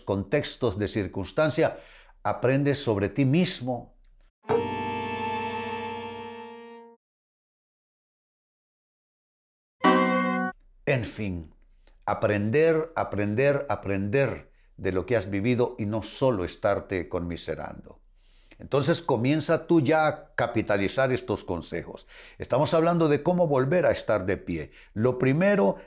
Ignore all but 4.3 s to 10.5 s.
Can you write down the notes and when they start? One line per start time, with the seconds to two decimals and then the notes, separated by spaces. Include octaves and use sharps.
4.49 B1 G2 A3 A#3 A4 A#4 A5 A#5
9.84 F#3 B3 C4 D#4 F#4 C5 B5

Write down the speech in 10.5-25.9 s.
en fin, aprender, aprender, aprender de lo que has vivido y no solo estarte conmiserando. Entonces comienza tú ya a capitalizar estos consejos. Estamos hablando de cómo volver a estar de pie. Lo primero,